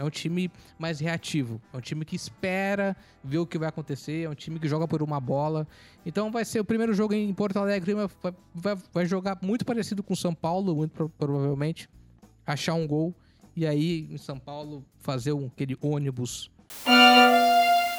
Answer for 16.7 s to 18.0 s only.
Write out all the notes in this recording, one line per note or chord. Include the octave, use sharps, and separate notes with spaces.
B3 D5 F#5 F6
F5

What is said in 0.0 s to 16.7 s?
É um time mais reativo. É um time que espera ver o que vai acontecer. É um time que joga por uma bola. Então vai ser o primeiro jogo em Porto Alegre. Vai, vai, vai jogar muito parecido com São Paulo, muito pro- provavelmente. Achar um gol. E aí, em São Paulo, fazer um, aquele ônibus